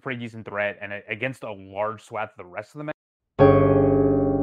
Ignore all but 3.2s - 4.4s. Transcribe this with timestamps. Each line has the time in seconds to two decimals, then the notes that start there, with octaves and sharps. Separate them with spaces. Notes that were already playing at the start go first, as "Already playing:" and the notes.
3.39 G1 C#4 G#4 C#5 G5